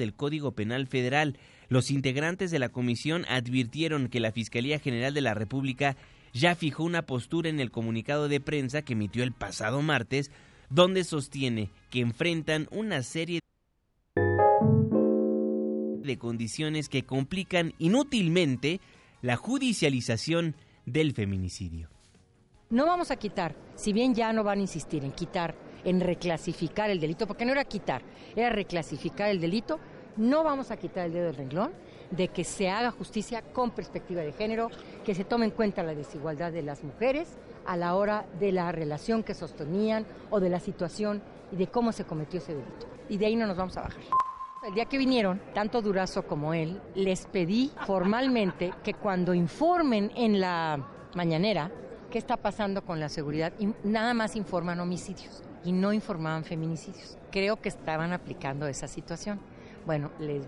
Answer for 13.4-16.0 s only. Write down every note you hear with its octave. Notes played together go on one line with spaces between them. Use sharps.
G2 D4 F4 G#4 B4 A6
G#4 C5 C#5 D#5 G#5
G#2 B2 D3 A3
A3 D#4 F#4 C5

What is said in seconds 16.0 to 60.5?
de condiciones que complican inútilmente la judicialización del feminicidio. No vamos a quitar, si bien ya no van a insistir en quitar, en reclasificar el delito, porque no era quitar, era reclasificar el delito, no vamos a quitar el dedo del renglón de que se haga justicia con perspectiva de género, que se tome en cuenta la desigualdad de las mujeres, a la hora de la relación que sostenían o de la situación y de cómo se cometió ese delito. Y de ahí no nos vamos a bajar. El día que vinieron, tanto Durazo como él, les pedí formalmente que cuando informen en la mañanera qué está pasando con la seguridad, nada más informan homicidios y no informaban feminicidios. Creo que estaban aplicando esa situación. Bueno, les